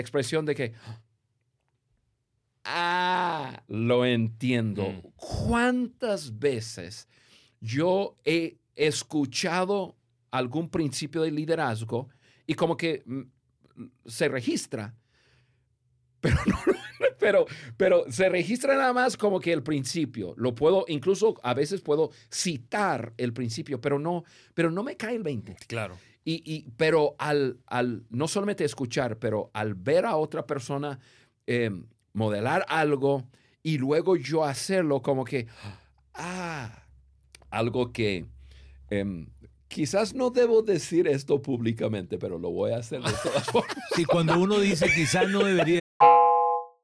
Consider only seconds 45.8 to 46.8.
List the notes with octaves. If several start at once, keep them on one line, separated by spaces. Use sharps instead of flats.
B4 F5 G#5 C6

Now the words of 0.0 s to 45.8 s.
expresión de que, ah, lo entiendo. Mm. ¿Cuántas veces yo he escuchado algún principio de liderazgo y como que mm, se registra, pero no pero, pero se registra nada más como que el principio. Lo puedo, incluso a veces puedo citar el principio, pero no, pero no me cae el 20. Claro. Y, pero al, al no solamente escuchar, pero al ver a otra persona eh, modelar algo y luego yo hacerlo como que, ah, algo que em, Quizás no debo decir esto públicamente, pero lo voy a hacer de todas formas. Si cuando uno dice quizás no debería